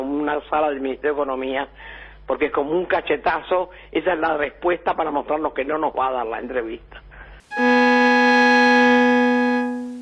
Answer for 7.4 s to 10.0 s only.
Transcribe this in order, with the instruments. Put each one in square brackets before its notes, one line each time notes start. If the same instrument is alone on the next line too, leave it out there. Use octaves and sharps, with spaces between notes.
[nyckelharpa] B3 G#5